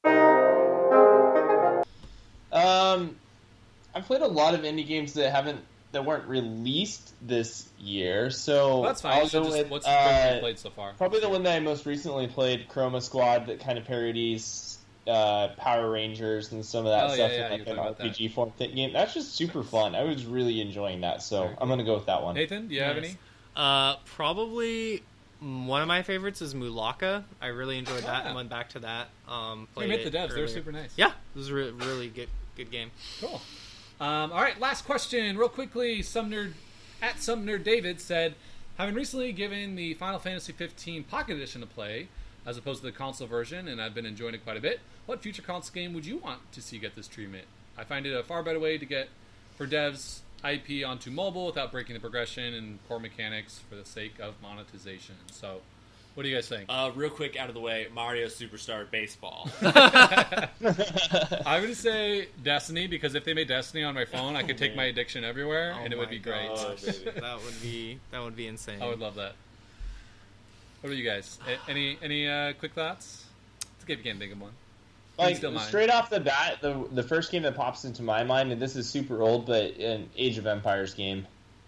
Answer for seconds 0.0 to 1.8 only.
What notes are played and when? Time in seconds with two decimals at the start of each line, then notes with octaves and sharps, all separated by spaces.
0.04 C2 D#4
0.27 C3
0.48 F3
0.70 C2
0.91 G#3 C4
1.13 C3
1.34 D#3 D#4
1.48 G#4
1.56 C2
1.62 F4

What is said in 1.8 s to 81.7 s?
Um, I've played a lot of indie games that haven't that weren't released this year. So Well, that's fine. I'll go just- with what's the game uh, you played so far? probably the one that I most recently played, Chroma Squad, that kind of parodies uh, Power Rangers and some of that Oh, stuff yeah, in like an talking that. RPG form th- game. That's just super fun. I was really enjoying that, so Very I'm gonna go with that one. Nathan, do you have Nice. any? Uh, probably one of my favorites is Mulaka. I really enjoyed that Ah. and went back to that. Um, We played met the devs. They're super nice. Yeah, this is a re- really good good game. Cool. Um, all right, last question, real quickly. Sumner at Sumner David said, Having recently given the Final Fantasy 15 Pocket Edition to play, as opposed to the console version, and I've been enjoying it quite a bit, what future console game would you want to see get this treatment? I find it a far better way to get for devs IP onto mobile without breaking the progression and core mechanics for the sake of monetization. So, what do you guys think? Uh, real quick, out of the way, Mario Superstar Baseball. I'm going to say Destiny because if they made Destiny on my phone, I could take my addiction everywhere, Oh and it would be great. gosh. baby. that would be that would be insane. I would love that. What about you guys? A- any any uh, quick thoughts? Let's see if you can think of one. Like straight off the bat, the the first game that pops into my mind, and this is super old, but an Age of Empires game.